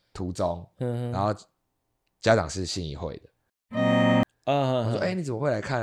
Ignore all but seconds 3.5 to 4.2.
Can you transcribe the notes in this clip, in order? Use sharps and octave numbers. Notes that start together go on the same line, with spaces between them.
A#2 F#3 C4 D#5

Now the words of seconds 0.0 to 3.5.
途中，嗯，然后家长是信义会的，